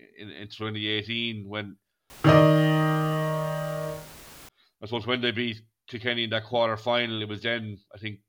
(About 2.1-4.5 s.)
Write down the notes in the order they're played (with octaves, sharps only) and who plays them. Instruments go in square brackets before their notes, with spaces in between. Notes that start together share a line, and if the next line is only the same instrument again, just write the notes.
[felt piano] D#3 D5 D#5